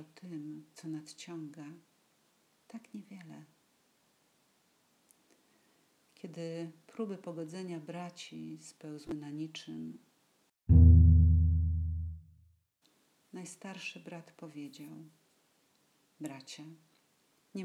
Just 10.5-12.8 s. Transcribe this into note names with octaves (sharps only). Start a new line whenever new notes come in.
E2 A2 D#3 E3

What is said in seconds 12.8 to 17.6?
najstarszy brat powiedział: Bracia, nie